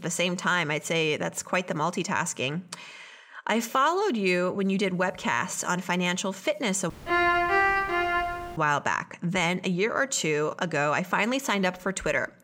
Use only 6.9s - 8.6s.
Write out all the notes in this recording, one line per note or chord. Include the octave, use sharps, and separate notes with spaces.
F4
G4
F4